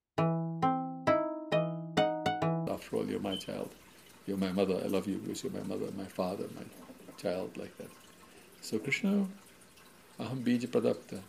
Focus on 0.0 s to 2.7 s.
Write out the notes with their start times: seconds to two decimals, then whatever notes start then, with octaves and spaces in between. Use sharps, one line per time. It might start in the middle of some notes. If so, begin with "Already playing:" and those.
0.18 E3
0.62 C4
1.07 D#4 E4
1.52 E3 D#5
1.97 D#4 F#5
2.26 F#5
2.42 E3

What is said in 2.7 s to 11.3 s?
After all, you're my child. You're my mother. I love you because you're my mother, my father, my child, like that. So Krishna, aham bija pradah pita.